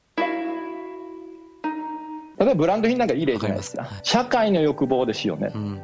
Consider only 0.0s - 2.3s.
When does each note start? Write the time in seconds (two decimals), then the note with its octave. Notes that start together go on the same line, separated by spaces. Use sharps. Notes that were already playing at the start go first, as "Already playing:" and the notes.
0.18 E4 F#4 F5
1.64 D#4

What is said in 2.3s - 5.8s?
例えばブランド品なんかいい例じゃないですか。社会の欲望ですよね、うん。